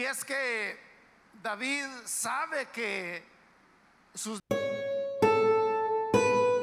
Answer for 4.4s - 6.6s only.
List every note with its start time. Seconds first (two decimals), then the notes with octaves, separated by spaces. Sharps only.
4.51 C#5
5.22 A4
6.14 B4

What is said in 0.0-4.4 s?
es que David sabe que sus